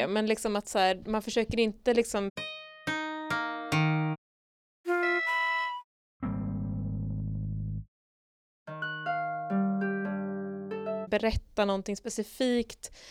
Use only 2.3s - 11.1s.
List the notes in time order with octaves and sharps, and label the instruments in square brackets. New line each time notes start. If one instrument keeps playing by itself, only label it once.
[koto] D#5
D#4
A#3
D#3
[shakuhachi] F4
[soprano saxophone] E5
[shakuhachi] B5
[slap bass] G#1 G3 A#3 C4
[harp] D#3
F#6
F5
G3
G4
G2
A4
E5